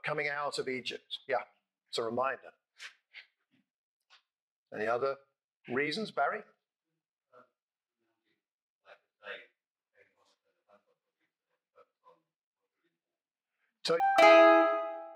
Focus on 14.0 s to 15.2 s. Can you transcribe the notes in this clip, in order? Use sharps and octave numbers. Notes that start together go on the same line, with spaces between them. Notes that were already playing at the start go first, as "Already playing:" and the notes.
Already playing: G5
E4 G#4